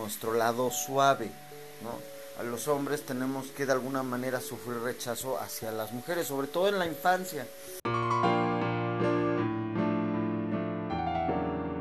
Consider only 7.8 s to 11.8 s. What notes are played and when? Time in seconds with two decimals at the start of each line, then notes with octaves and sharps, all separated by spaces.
7.85 A#2 D6
7.94 C#6
8.02 C6
8.10 B5 C#6
8.23 F3 A#3 D4 F5 G5
8.62 A#2
9.00 F3 A#3 D4
9.37 A2
9.75 F3 A3 D4
10.14 A2
10.52 F3 A3 D4
10.90 E2 G5
10.98 F#5
11.07 F5
11.15 E5 F#5
11.28 C#3 F#3 A#3 D4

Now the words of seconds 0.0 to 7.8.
nuestro lado suave, ¿no? A los hombres tenemos que de alguna manera sufrir rechazo hacia las mujeres, sobre todo en la infancia.